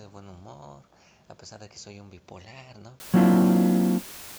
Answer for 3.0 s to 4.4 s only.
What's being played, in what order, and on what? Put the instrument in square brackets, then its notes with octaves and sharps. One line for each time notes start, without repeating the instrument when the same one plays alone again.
[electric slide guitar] F#3 A#3 C4 D4 E4 F4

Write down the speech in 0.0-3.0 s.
de buen humor, a pesar de que soy un bipolar, ¿no?